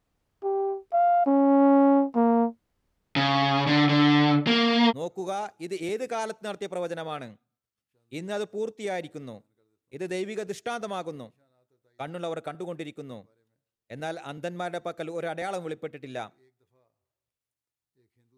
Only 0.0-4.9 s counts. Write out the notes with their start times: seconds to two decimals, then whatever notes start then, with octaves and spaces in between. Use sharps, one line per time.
0.43 G4
0.93 F5
1.26 C#4
2.15 A#3
3.16 C#3
3.67 D3
3.89 D3
4.47 A#3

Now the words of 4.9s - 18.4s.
നോക്കുക ഇത് ഏത് കാലത്ത് നടത്തിയ പ്രവചനമാണ്? ഇന്ന് അത് പൂർത്തിയായിരിക്കുന്നു. ഇത് ദൈവിക ദൃഷ്ടാന്തമാകുന്നു. കണ്ണുള്ളവർ കണ്ടുകൊണ്ടിരിക്കുന്നു. എന്നാൽ അന്ധന്മാരുടെ പക്കൽ ഒരു അടയാളം വെളിപ്പെട്ടിട്ടില്ല.